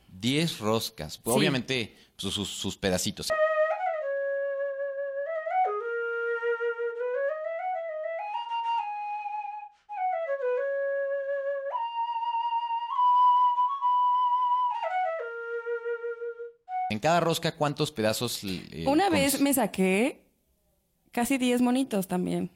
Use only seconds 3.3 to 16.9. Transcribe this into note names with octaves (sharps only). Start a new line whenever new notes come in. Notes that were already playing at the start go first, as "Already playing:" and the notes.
Already playing: D#5
G#5
F#5
E5
D#5
C#5
E5
D#5
E5
F#5
G#4
A#4
A#4
B4
C#5
D#5
E5
F#5
E5
D#5
E5
G#5
A#5
A#5
A#5
G#5
G#5
F#5
E5
C#5
C#5
B4
C#5
B5
A#5
C#6
B5
B5
C#6
B5
G#5
A#5
E5
F#5
E5
A#4
F#5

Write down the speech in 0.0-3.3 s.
10 roscas. Pues. Obviamente, sus, sus- sus pedacitos.